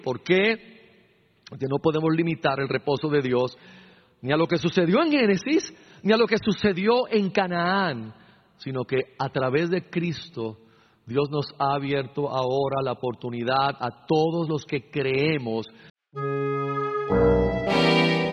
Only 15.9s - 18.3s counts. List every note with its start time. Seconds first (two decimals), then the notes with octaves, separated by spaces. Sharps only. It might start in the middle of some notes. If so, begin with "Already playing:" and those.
16.15 C#3 G#4
17.08 B1 G2 D4 A#4 E5 G#5
17.67 E3 G3 B3 C#4 G4 A#4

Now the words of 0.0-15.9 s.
¿Por qué? Porque no podemos limitar el reposo de Dios ni a lo que sucedió en Génesis, ni a lo que sucedió en Canaán, sino que a través de Cristo Dios nos ha abierto ahora la oportunidad a todos los que creemos